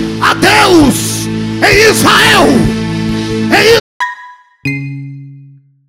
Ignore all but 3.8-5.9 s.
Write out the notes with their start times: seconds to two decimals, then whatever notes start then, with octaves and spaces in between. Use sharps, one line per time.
4.00 B5 G#6 A#6
4.65 C#3 C7 D#7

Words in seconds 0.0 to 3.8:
a Deus, em Israel, em